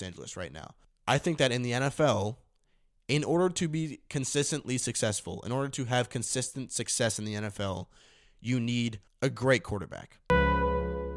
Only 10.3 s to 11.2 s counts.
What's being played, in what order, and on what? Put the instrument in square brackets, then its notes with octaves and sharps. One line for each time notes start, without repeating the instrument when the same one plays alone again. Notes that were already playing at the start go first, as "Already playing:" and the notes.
Already playing: [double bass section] C#2 C#3 F3 [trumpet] B4